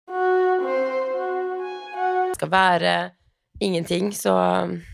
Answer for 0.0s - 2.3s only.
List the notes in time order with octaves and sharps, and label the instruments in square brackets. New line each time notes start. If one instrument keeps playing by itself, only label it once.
[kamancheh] F#4
C4 C5
F#4
G#5
F#4 F#5